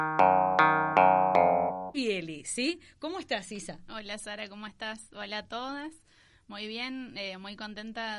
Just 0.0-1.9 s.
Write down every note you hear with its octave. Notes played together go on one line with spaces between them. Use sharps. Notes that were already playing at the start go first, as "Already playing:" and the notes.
Already playing: D#3
F#2
D#3
F#2
F2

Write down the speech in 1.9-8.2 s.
Bieli, ¿sí? ¿Cómo estás, Isa? Hola Sara, ¿cómo estás? Hola a todas. Muy bien, eh, muy contenta